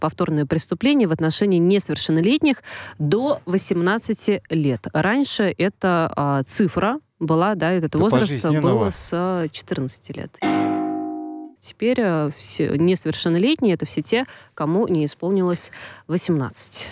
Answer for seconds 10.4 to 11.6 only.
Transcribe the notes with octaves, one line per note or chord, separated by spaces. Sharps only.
C4 D#4 F#4 F5 F#5